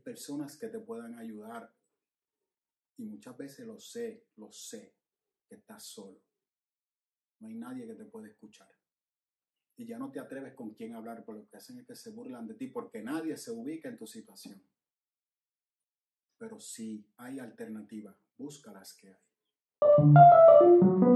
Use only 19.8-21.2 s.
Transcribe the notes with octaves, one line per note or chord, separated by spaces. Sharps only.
D5
D3
F5
E5
D5
F4
F#3
B3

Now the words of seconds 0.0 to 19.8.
personas que te puedan ayudar. Y muchas veces lo sé, lo sé, que estás solo. No hay nadie que te pueda escuchar y ya no te atreves con quién hablar, por lo que hacen es que se burlan de ti porque nadie se ubica en tu situación. Pero sí hay alternativas, búscalas que hay.